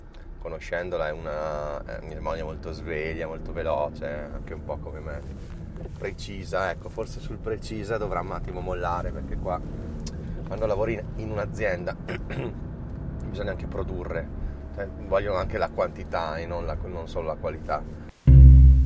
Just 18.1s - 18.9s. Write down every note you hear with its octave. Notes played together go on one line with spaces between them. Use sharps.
C2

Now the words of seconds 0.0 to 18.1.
Conoscendola è una un'ermonia molto sveglia, molto veloce, anche un po' come me. Precisa, ecco, forse sul precisa dovrà un attimo mollare perché qua quando lavori in un'azienda bisogna anche produrre cioè, vogliono anche la quantità e non, la, non solo la qualità.